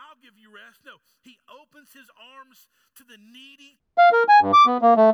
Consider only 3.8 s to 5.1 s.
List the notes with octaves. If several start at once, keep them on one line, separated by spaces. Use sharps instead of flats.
F5
A#4
G#5
G2
D6
B3
A#3
A3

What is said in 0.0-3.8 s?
I'll give you rest. No, he opens his arms to the needy